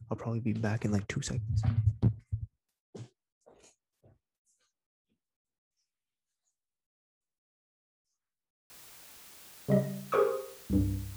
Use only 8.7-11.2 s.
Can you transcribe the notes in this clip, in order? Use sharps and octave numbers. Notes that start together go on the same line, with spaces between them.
C#3 G3 D#5
G4 G#4 A#4 C5 C#6 D#6
C2 G2